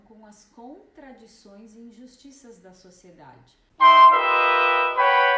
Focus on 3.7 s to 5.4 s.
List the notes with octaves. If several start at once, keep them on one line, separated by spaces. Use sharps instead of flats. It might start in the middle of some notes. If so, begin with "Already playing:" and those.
D#4 E5 G5 C6
F4 G4 A#4 B4 D#5 E5
B4 C#5 F#5 G5 B5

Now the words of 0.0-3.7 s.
com as contradições e injustiças da sociedade,